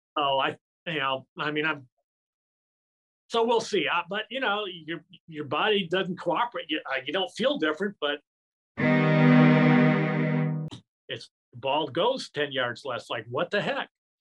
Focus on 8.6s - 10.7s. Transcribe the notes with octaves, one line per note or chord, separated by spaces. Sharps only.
D#3 G3 B3